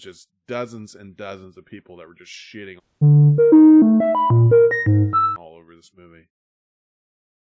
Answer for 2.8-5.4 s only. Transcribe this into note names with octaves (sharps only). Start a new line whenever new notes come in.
D3
A#4
D#4
A3
E5
B5
A#2
A#4
A#6
G#2
E6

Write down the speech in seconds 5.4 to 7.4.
all over this movie.